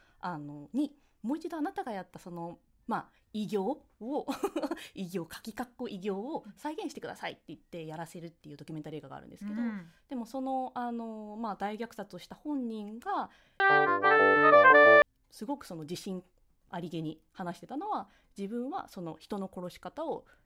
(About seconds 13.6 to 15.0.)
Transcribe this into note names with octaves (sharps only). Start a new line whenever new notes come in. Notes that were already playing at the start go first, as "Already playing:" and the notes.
Already playing: G4
D3
G2 F4
D3 G4
A4
G2
D3
D#5
G2 D5
C5
D3 D5
A2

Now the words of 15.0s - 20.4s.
すごくその自信ありげに話してたのは、自分はその人の殺し方を